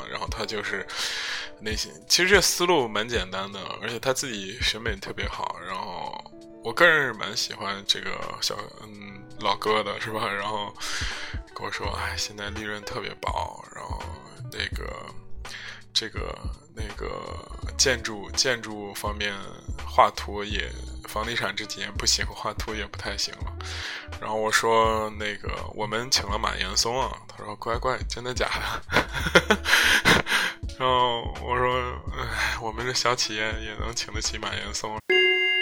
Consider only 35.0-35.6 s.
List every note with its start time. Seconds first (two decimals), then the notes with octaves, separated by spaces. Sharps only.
35.10 F#4 G#6 C7 F7